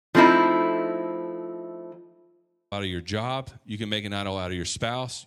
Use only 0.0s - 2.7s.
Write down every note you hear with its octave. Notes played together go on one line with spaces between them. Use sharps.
F3 A3 C4 D#4 E4